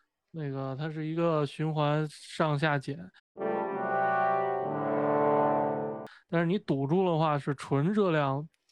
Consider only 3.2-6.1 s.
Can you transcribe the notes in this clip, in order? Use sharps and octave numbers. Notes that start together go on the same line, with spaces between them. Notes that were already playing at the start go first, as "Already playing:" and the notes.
C#2 F3 G3 A3
C3 F#3 G3 F#4 G4
C2 A2 D3